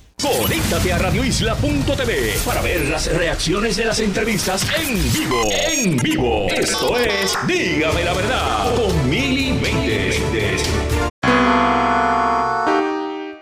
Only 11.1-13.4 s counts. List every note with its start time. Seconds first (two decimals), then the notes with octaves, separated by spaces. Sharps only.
11.23 C2 B3 C#5
11.46 A#3 F#4 A4
12.67 D#4 G4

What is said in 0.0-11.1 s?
Conéctate a radioisla.tv para ver las reacciones de las entrevistas en vivo. En vivo. Esto es Dígame la verdad con Mili